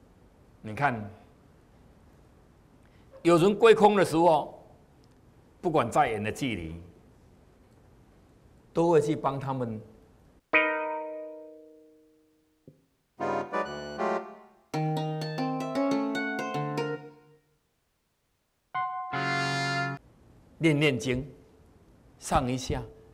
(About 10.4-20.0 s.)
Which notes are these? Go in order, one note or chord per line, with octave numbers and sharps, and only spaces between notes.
D#4 A#4 B4 D#5
G2 C#3 G3 B3 D#4 F4
F#3 G#3 D#4 B4 D5
D2 F#6
F#3 G#3 A3 F4 G4
D#3
D#4
A5
C4
E5
C#4
A3
F#5
C5
D3
A#4
F#5 C6
C#3 F#3 F4 F5